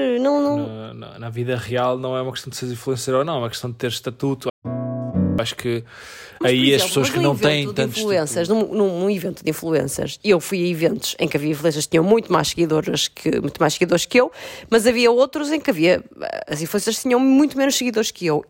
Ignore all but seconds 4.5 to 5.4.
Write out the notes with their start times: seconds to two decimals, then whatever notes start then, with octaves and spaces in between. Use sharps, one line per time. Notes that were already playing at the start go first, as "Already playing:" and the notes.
4.65 B2 A3 C#4 E4
5.13 F#2 D3 F#3 B3 D4